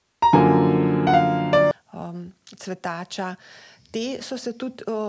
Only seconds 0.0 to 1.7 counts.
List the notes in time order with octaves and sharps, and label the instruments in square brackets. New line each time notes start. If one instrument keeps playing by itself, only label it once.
[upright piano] A#5
F#2 D3 F3 A#3 G#5
F#5
F5
D5